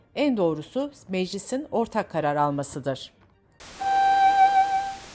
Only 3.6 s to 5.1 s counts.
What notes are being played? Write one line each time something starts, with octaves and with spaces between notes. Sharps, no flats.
G5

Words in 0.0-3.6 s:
En doğrusu meclisin ortak karar almasıdır.